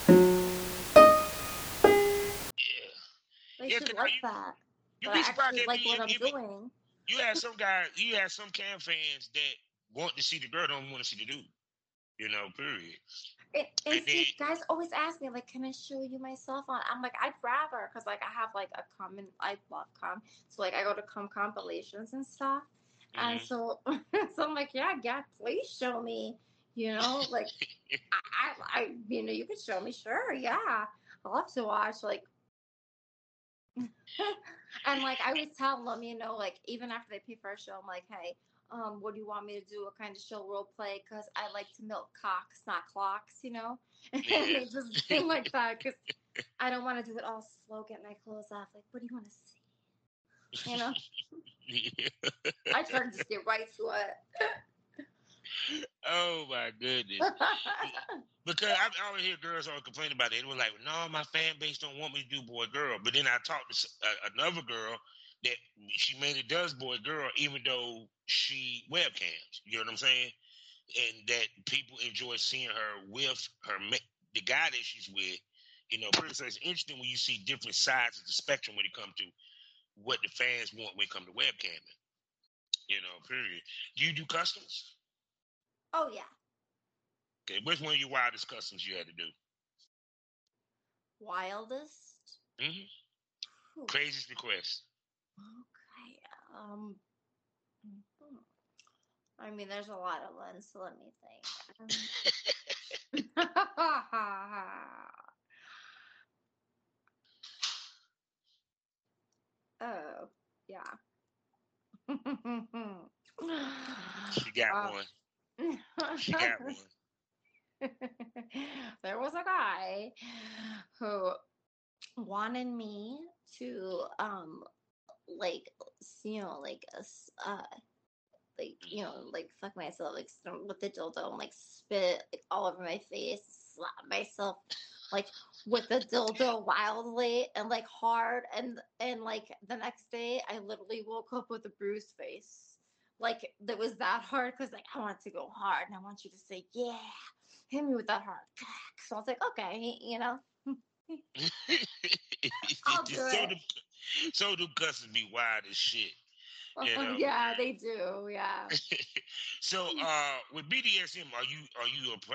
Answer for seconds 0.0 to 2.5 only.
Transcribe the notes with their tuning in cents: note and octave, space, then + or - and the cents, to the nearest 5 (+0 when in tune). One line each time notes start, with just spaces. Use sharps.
F#3 -30
D#5 -10
G#4 -40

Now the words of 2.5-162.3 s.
Yeah. They Yeah, should like you- that. But be surprised actually like be- what I'm if- doing. You have some guy, you have some cam fans that want to see the girl, don't want to see the dude. You know, period. And, and And see, then- guys always ask me like, "Can I show you myself on?" I'm like, I'd rather because like I have like a common, I love com, so like I go to com compilations and stuff, and Mhm. so so I'm like, yeah, yeah, please show me, you know, like I, I, I you know, you could show me, sure, yeah, I love to watch like. and like I always tell them, you know, like even after they pay for a show, I'm like, hey, um, what do you want me to do? What kind of show role play? Because I like to milk cocks, not clocks, you know. And they just seem like that because I don't want to do it all slow, get my clothes off. Like, what do you want to see? You know, I try to just get right to it. oh my goodness. Because I, I always hear girls always complain about it. They were like, "No, my fan base don't want me to do boy girl." But then I talked to uh, another girl that she mainly does boy girl, even though she webcams. You know what I'm saying? And that people enjoy seeing her with her the guy that she's with. You know, so it's interesting when you see different sides of the spectrum when it comes to what the fans want when it comes to webcamming. You know, period. Do you do customs? oh yeah, Okay, which one of your wildest customs you had to do? wildest. Mm-hmm. Whew. Craziest request. Okay. Um. hmm. I mean, there's a lot of ones, so let me think. Oh, yeah. She got Um, one. She got one. there was a guy who wanted me to um like you know like a s- uh like you know like fuck myself like with the dildo and like spit like all over my face slap myself like with the dildo wildly and like hard and and like the next day i literally woke up with a bruised face like that was that hard because like I want to go hard and I want you to say yeah, hit me with that hard. So I was like, okay, you know, I'll do it. so them customs be wild as shit. You know. yeah, they do, yeah. so uh with BDSM, are you are you a